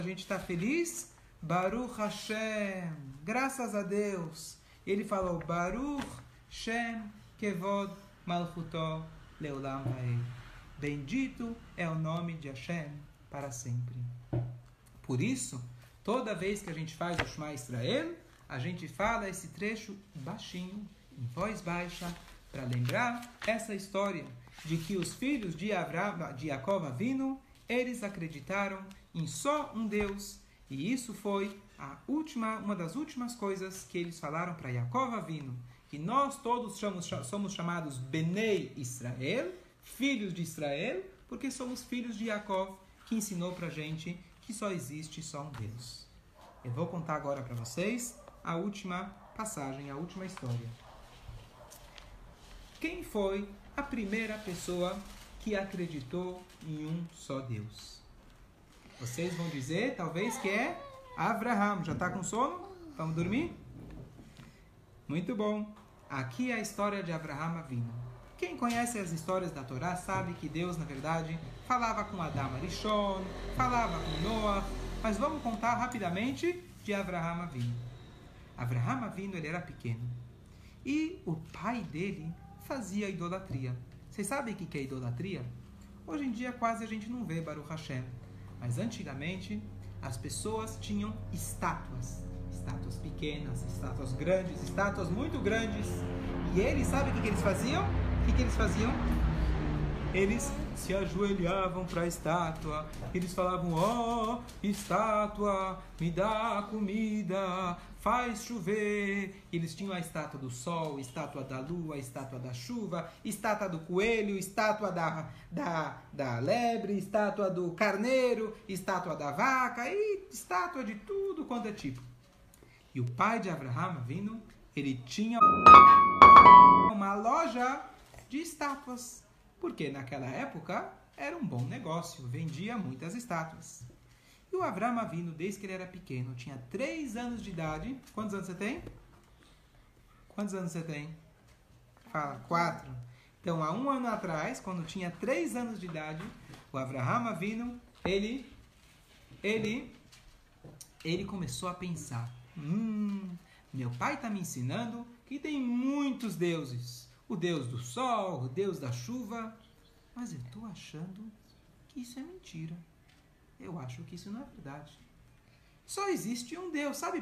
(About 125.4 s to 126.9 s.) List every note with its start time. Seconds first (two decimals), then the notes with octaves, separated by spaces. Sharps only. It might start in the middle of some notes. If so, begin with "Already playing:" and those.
Already playing: D#6
125.66 D#6
125.74 C#6
126.22 C#6
126.36 C#6
126.45 B5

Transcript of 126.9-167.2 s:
uma loja de estátuas, porque naquela época era um bom negócio, vendia muitas estátuas. E o Avram vindo desde que ele era pequeno, tinha três anos de idade. Quantos anos você tem? Quantos anos você tem? Fala, quatro. Então, há um ano atrás, quando tinha três anos de idade, o Avraham vindo, ele, ele, ele começou a pensar: hum, meu pai está me ensinando que tem muitos deuses. O deus do sol, o deus da chuva. Mas eu estou achando que isso é mentira. Eu acho que isso não é verdade. Só existe um Deus. Sabe